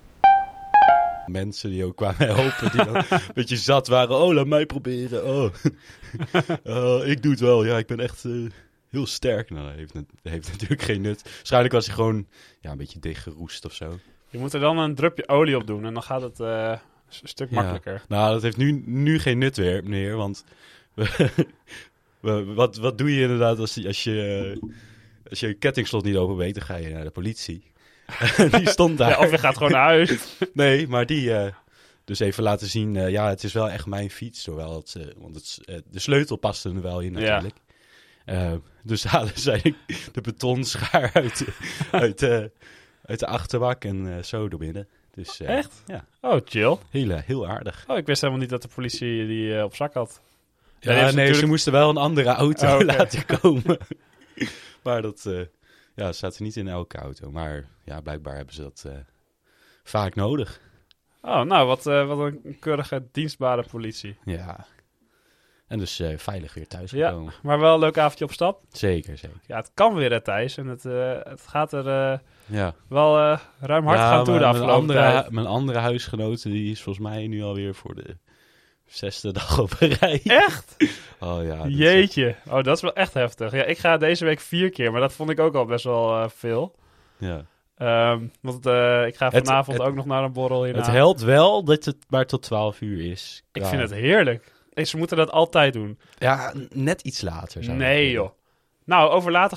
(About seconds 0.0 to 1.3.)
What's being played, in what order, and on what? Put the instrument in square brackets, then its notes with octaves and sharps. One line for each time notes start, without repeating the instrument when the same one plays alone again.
[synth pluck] G5
G#5
G5
F5